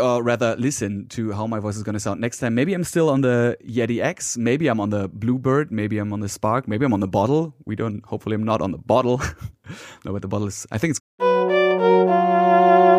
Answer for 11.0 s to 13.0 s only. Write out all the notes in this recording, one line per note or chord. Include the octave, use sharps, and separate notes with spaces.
F#3 B4
D5
A#4
F4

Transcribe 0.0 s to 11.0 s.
or rather listen to how my voice is going to sound next time. Maybe I'm still on the Yeti X. Maybe I'm on the Bluebird. Maybe I'm on the Spark. Maybe I'm on the bottle. We don't, hopefully I'm not on the bottle. no, but the bottle is, I think it's